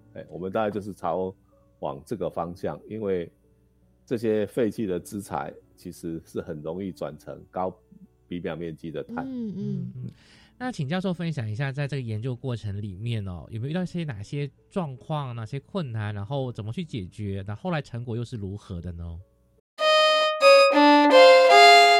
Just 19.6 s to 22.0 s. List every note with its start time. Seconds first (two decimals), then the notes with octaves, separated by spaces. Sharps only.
19.80 D#5
20.42 C#5 D#6
20.72 D4
21.12 C5 F5
21.48 G#4 F5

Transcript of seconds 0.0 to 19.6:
哎，我们大概就是朝往这个方向，因为。这些废弃的资材其实是很容易转成高比表面积的碳。嗯嗯嗯，那请教授分享一下，在这个研究过程里面哦，有没有遇到一些哪些状况、哪些困难，然后怎么去解决？那后来成果又是如何的呢？